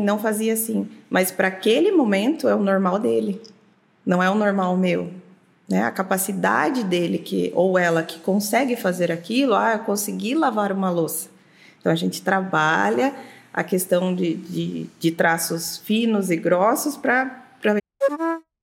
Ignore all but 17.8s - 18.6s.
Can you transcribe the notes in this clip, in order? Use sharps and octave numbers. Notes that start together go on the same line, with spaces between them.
C#5
D4
E4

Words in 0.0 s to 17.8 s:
não fazia assim. Mas para aquele momento é o normal dele, não é o normal meu. Né? A capacidade dele, que ou ela que consegue fazer aquilo, ah, eu consegui lavar uma louça. Então a gente trabalha a questão de, de, de traços finos e grossos para